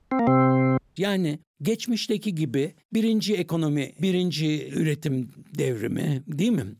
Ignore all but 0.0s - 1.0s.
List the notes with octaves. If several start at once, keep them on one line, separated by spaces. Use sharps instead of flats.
C4
A#3
C3 C4